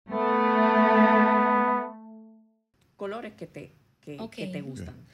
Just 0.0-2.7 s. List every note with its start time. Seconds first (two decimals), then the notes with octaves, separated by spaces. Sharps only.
0.12 A3 B3